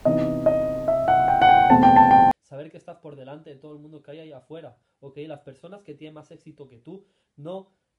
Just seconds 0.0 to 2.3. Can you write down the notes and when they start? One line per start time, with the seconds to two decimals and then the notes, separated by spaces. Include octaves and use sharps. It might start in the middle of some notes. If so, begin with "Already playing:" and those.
0.05 C3 E3 B3 D#4 D#5
0.46 D#5
0.88 E5
1.08 F#5
1.28 G5
1.42 F#5
1.49 G5
1.70 E2 B2 A3 C4 A5
1.83 G5
1.96 A5
2.11 G5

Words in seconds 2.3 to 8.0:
Saber que estás por delante de todo el mundo que hay ahí afuera. Ok, las personas que tienen más éxito que tú no